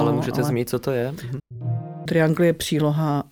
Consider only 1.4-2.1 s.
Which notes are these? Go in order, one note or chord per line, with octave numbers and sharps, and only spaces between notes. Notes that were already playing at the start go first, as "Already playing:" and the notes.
B2
A#2 D#3 F3